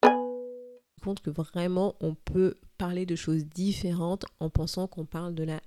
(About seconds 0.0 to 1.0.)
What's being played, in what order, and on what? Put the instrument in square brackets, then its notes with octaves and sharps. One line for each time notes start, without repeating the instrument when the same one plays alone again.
[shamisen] B3 B4 G#5